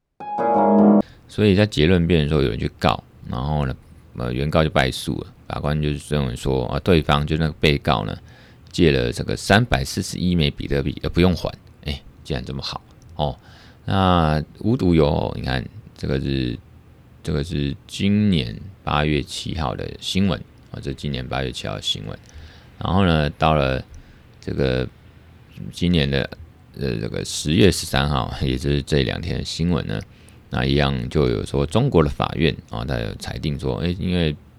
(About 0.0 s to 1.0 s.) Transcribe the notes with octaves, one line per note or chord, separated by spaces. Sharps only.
G#5
A#2 C#4 E4 G#4
G#2 G#3 A#3
B2 D3 E3 G3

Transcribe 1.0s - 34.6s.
所以在结论辩的时候，有人去告，然后呢，呃，原告就败诉了。法官就是认为说，啊，对方就那个被告呢，借了这个三百四十一枚比特币，而不用还，哎，既然这么好哦，那无独有偶，你看这个是这个是今年八月七号的新闻啊，这今年八月七号的新闻，然后呢，到了这个。今年的呃这个十月十三号， 也就是这两天的新闻呢，那一样就有说中国的法院啊，它有裁定说，诶，因为